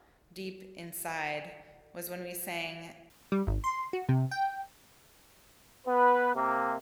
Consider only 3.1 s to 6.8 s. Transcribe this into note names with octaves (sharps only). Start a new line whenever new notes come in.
G3
G#1
C6
F#4
C3
G5
B3 B4
C3 A#3